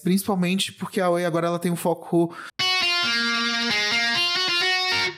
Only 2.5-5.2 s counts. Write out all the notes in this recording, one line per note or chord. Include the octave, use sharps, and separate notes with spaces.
F#4
F4
A#3
G#3
A#3
F4
F#4
F4
F#4
A#4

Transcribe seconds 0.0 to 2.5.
principalmente porque a Oi agora ela tem um foco